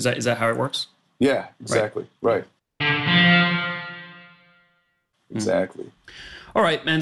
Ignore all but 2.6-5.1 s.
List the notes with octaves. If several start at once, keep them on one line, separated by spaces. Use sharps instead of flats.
D3
F3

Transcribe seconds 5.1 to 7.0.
Hmm. exactly. All right, man.